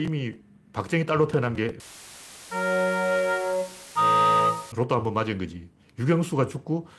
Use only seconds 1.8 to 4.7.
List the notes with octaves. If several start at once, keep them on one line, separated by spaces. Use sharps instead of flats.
F#3 A#4
A2 E3 A#5 D#6